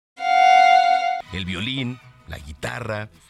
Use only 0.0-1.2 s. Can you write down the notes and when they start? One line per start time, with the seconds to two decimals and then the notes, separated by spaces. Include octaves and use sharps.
0.21 F5 F#5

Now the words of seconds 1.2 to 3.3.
el violín, la guitarra